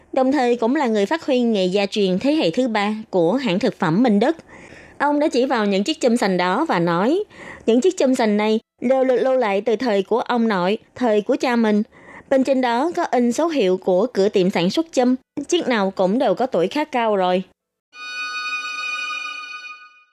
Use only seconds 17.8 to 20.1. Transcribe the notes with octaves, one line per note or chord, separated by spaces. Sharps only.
D#6 F#6